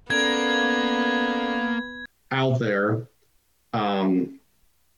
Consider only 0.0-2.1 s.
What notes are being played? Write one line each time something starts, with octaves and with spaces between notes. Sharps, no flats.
A#3 B3 C#4 A4 D5 G#6